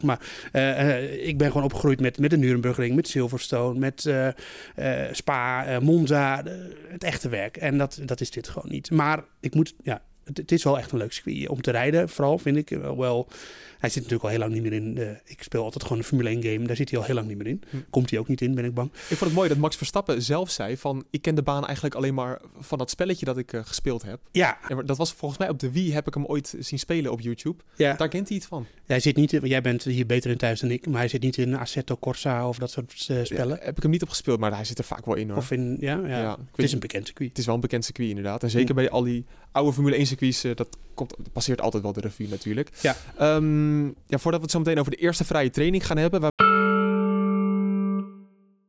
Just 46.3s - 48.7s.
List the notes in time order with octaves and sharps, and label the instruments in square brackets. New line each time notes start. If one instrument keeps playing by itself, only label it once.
[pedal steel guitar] G3 A4 E6 F6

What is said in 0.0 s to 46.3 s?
Maar uh, ik ben gewoon opgegroeid met, met de Nurembergring, met Silverstone, met Spa, Monza. het echte werk. En dat, dat is dit gewoon niet. Maar ik moet... Ja, het, het, is wel echt een leuk circuit om te rijden. Vooral vind ik wel... Hij zit natuurlijk al heel lang niet meer in. De, ik speel altijd gewoon een Formule 1 game. Daar zit hij al heel lang niet meer in. Hm. Komt hij ook niet in, ben ik bang. Ik vond het mooi dat Max Verstappen zelf zei van... Ik ken de baan eigenlijk alleen maar van dat spelletje dat ik uh, gespeeld heb. Ja. En dat was volgens mij op de Wii heb ik hem ooit zien spelen op YouTube. Ja. Daar kent hij iets van. Hij zit niet... Jij bent hier beter in thuis dan ik. Maar hij zit niet in Assetto Corsa of dat soort uh, spellen. Ja, heb ik hem niet op gespeeld, maar hij zit er vaak wel in hoor. Of in... Ja, ja. het is een bekend circuit. Het is wel een bekend circuit inderdaad. En zeker hm. bij al die oude Formule 1 circuits... Uh, dat komt, passeert altijd wel de revue natuurlijk. Ja. Ehm, ja, voordat we het zo meteen over de eerste vrije training gaan hebben, wij